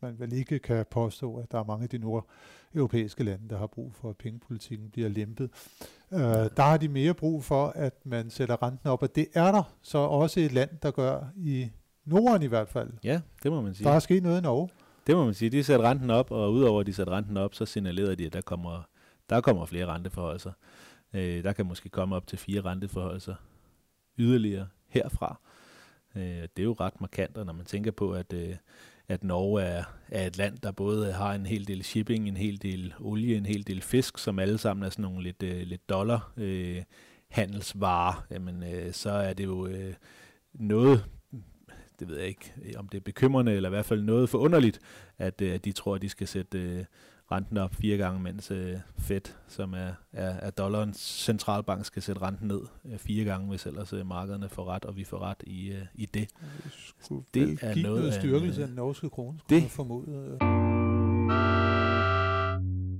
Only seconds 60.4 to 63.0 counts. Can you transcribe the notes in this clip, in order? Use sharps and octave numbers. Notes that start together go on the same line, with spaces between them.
F#2 A#2 D4
G4 E5 F6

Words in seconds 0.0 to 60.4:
man vel ikke kan påstå, at der er mange af de nordeuropæiske lande, der har brug for, at pengepolitikken bliver lempet. Uh, der har de mere brug for, at man sætter renten op, og det er der så også et land, der gør i Norden i hvert fald. Ja, det må man sige. Der er sket noget i Norge. Det må man sige. De sætter renten op, og udover at de sætter renten op, så signalerer de, at der kommer, der kommer flere renteforholdelser. Øh, der kan måske komme op til fire renteforholdelser yderligere herfra. Øh, det er jo ret markant, når man tænker på, at, øh, at Norge er, er et land, der både har en hel del shipping, en hel del olie, en hel del fisk, som alle sammen er sådan nogle lidt, øh, lidt dollar øh, handelsvarer, jamen øh, så er det jo øh, noget det ved jeg ikke, om det er bekymrende, eller i hvert fald noget forunderligt, at, øh, at de tror, at de skal sætte øh, renten op fire gange, mens øh, Fed, som er, er, er dollarens centralbank, skal sætte renten ned øh, fire gange, hvis ellers øh, markederne får ret, og vi får ret i, øh, i det. Det er noget, noget styrkelse af den norske krone, skulle det man formode.